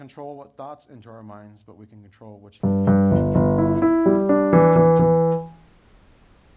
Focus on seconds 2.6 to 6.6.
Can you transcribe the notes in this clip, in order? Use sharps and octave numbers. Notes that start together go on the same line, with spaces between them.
G2
G2
G1
G1
E4
E4
G3
D4
E3
E3
E3